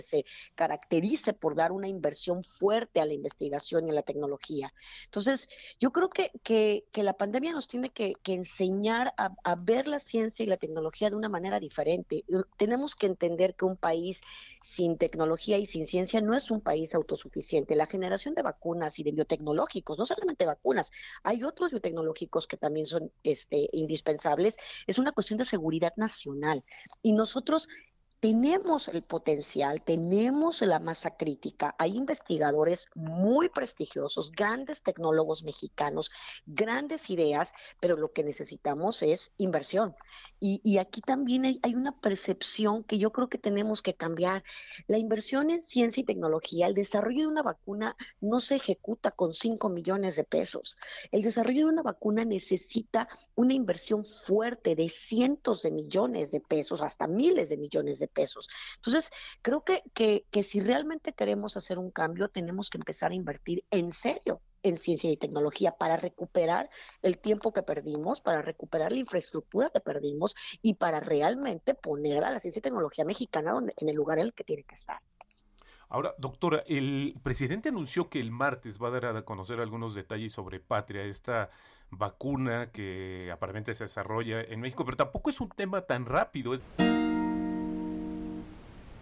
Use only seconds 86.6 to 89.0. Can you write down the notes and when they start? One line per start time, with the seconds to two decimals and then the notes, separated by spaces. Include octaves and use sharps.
86.78 F#3 A#3 D#4 F5 A#5